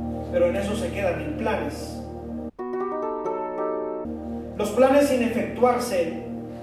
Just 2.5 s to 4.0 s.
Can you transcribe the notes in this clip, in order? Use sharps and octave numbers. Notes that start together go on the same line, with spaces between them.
B3 F#4
F#4
G4
D#4
A4
F#3 A4
D#4 G4